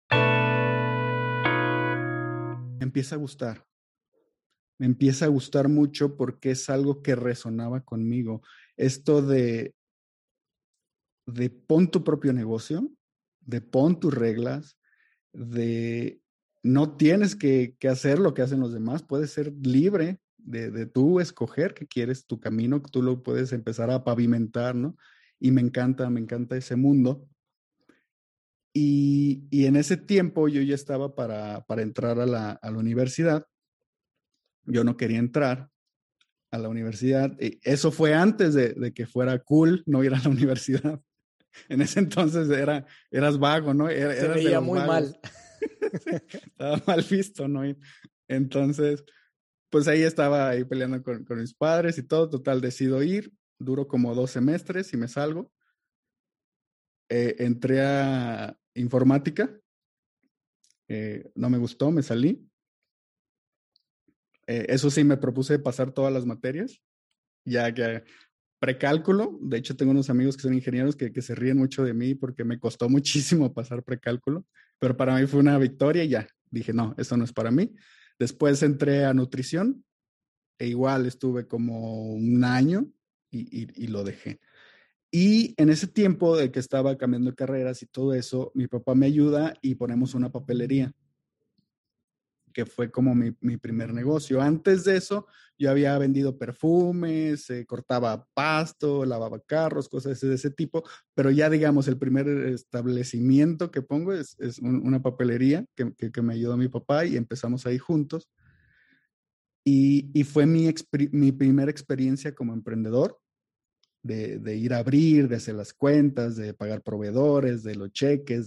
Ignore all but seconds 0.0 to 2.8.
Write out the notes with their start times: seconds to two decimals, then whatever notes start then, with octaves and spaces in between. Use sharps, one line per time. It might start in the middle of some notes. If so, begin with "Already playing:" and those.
0.12 B2 A3 D4 B4 D5 A5 C#6
1.45 D#4 F4 C#5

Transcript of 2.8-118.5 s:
empieza a gustar empieza a gustar mucho porque es algo que resonaba conmigo. Esto de, de pon tu propio negocio, de pon tus reglas, de no tienes que, hacer lo que hacen los demás, puedes ser libre de, de, tú escoger que quieres tu camino, que tú lo puedes empezar a pavimentar, ¿no? Y me encanta, me encanta ese mundo. Y, en ese tiempo yo ya estaba para, entrar a la, a la universidad yo no quería entrar a la universidad. Y eso fue antes de, que fuera cool no ir a la universidad. En ese entonces era, eras vago, ¿no? Era, Se veía muy mal. estaba mal visto, ¿no? Entonces, pues ahí estaba ahí peleando con, con, mis padres y todo. Total, decido ir. Duro como dos semestres y me salgo. Eh, entré a informática. Eh, no me gustó, me salí. Eh, eso sí, me propuse pasar todas las materias, ya que precálculo, de hecho tengo unos amigos que son ingenieros que, que, se ríen mucho de mí porque me costó muchísimo pasar precálculo, pero para mí fue una victoria y ya, dije, no, eso no es para mí. Después entré a nutrición e igual estuve como un año y, y, y lo dejé. Y en ese tiempo de que estaba cambiando carreras y todo eso, mi papá me ayuda y ponemos una papelería que fue como mi, mi, primer negocio. Antes de eso, yo había vendido perfumes, eh, cortaba pasto, lavaba carros, cosas de ese tipo, pero ya digamos, el primer establecimiento que pongo es, es un, una papelería que, que, que, me ayudó mi papá y empezamos ahí juntos. Y, y fue mi, mi primera experiencia como emprendedor. De, de, ir a abrir, de hacer las cuentas, de pagar proveedores, de los cheques,